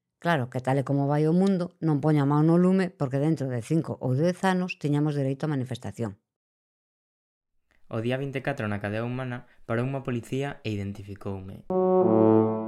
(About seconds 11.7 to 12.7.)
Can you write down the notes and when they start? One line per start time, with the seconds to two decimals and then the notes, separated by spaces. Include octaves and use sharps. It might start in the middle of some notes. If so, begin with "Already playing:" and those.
Already playing: F#3
12.03 A2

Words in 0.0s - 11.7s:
Claro que tal e como vai o mundo, non poña mão no lume porque dentro de 5 ou 10 anos tiñamos dereito a manifestación. O día 24 na cadea humana parou unha policía e identificoume.